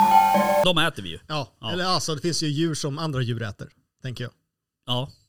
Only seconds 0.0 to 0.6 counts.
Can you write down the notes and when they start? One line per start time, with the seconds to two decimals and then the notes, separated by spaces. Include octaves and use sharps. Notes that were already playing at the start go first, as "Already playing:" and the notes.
Already playing: G3 A5
0.11 G5
0.34 G3 D5